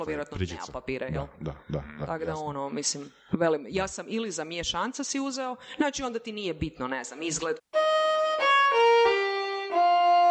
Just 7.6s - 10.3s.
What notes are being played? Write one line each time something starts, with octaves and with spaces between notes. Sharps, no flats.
D#5
C#5
A#4
G4
F4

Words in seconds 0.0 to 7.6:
vjerojatno nema papire, jel? Da, da, da. Tako da, ono, mislim, velim, ja sam ili za miješanca si uzeo, znači onda ti nije bitno, ne znam, izgled,